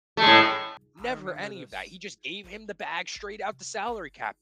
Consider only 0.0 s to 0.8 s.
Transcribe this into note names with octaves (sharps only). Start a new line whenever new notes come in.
A2 G#3 A3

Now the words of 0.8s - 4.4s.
Never any of that. He just gave him the bag straight out the salary cap.